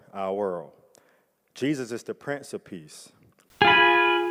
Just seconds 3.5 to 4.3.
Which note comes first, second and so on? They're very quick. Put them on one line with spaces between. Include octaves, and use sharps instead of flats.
G#4 F4 B5 G#5